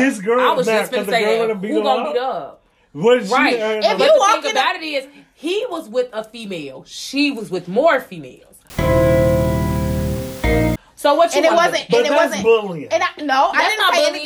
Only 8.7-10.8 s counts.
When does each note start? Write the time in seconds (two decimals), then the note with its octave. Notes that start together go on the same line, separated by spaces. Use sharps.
8.79 D#1 C3 E4
10.44 A#1 A#3 D#4 C7